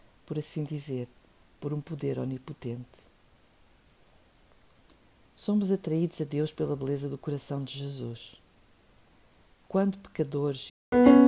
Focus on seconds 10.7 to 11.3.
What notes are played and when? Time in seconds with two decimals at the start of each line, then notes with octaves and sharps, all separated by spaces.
10.92 B3
11.06 C#4